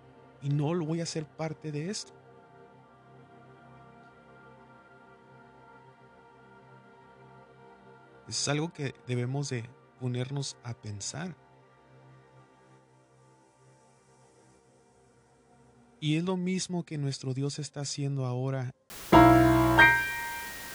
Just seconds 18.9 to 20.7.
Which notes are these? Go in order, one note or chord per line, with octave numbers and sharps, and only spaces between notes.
B1 E4 F5 A#5
A#5 G6 A#6 C7 D7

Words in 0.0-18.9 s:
y no lo voy a hacer parte de esto. Es algo que debemos de ponernos a pensar. Y es lo mismo que nuestro Dios está haciendo ahora